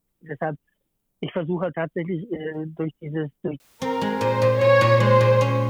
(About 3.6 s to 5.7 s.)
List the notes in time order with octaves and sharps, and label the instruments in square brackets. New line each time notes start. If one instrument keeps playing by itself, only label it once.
[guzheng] C4 [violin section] A#4
[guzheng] G#3
[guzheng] A#2 [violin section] C5
[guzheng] A#2
[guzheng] A#2 [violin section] C#5
[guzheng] A#2
[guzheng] G#3 [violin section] C5
[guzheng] A#2
C#4